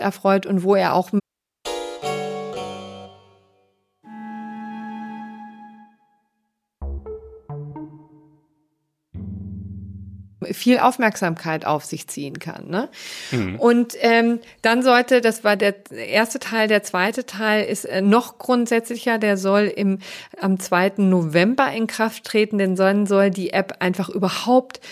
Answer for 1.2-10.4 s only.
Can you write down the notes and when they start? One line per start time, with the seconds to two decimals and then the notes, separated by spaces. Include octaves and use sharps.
1.65 D4 F4 G#4 A#4 B4
2.02 D3 G3 F#4 C#5
2.53 G2 F#3
4.06 A3 G#5
6.82 C#2
7.06 A4
7.49 D3
7.76 D#4
9.14 F2 G#2 G3 A3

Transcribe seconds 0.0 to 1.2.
erfreut und wo er auch